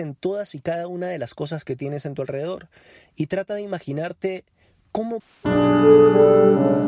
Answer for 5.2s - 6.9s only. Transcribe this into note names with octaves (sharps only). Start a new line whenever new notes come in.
B1 G2 D4 G#4
A4
G3 A4
C#3 G#3